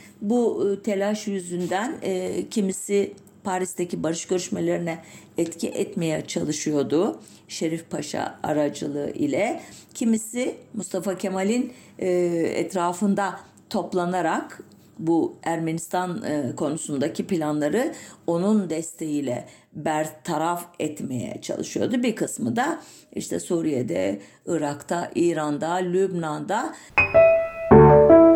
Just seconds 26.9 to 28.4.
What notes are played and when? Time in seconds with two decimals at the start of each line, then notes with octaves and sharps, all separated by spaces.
26.98 D#7
27.14 E5
27.71 D2
27.89 D5
28.10 E4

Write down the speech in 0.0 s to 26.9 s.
Bu e, telaş yüzünden e, kimisi Paris'teki barış görüşmelerine etki etmeye çalışıyordu. Şerif Paşa aracılığı ile kimisi Mustafa Kemal'in e, etrafında toplanarak bu Ermenistan e, konusundaki planları onun desteğiyle bertaraf etmeye çalışıyordu. Bir kısmı da işte Suriye'de, Irak'ta, İran'da, Lübnan'da